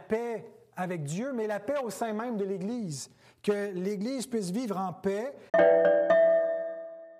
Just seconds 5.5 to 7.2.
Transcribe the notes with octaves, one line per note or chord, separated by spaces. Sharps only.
E5
E4 B4 D5 G5
D5
E5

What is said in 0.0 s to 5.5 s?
paix avec Dieu, mais la paix au sein même de l'Église. Que l'Église puisse vivre en paix